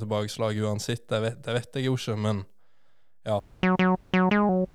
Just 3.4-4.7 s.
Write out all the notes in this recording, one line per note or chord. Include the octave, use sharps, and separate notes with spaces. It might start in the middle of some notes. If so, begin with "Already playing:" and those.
F#3
F#3
F#3
G#3
F#3